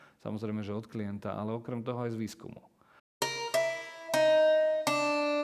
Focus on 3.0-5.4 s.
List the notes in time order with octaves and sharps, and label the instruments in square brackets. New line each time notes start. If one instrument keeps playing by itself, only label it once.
[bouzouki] A#4
E4
D#4
D4